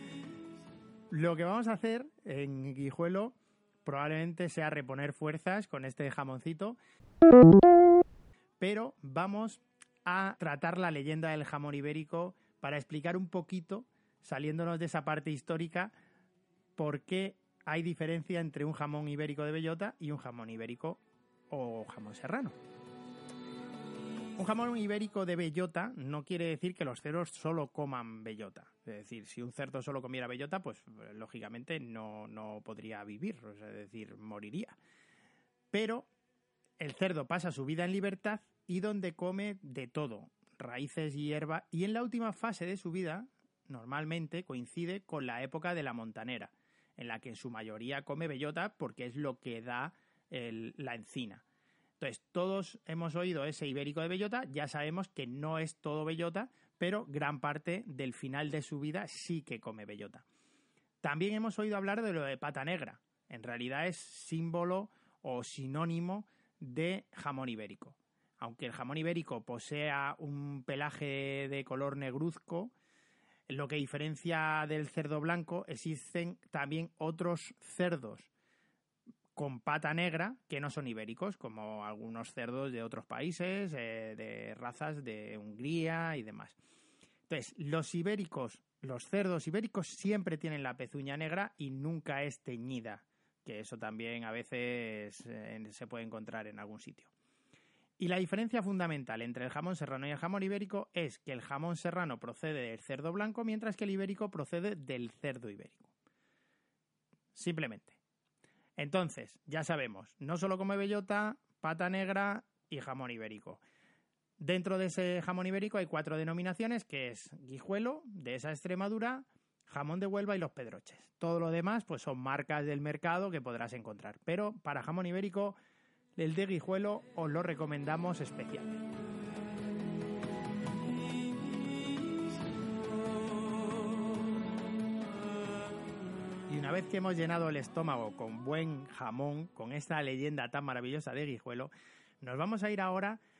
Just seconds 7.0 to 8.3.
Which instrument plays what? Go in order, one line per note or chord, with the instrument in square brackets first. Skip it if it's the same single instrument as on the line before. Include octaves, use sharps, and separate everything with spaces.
[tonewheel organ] E4
B3
E3
G3
F4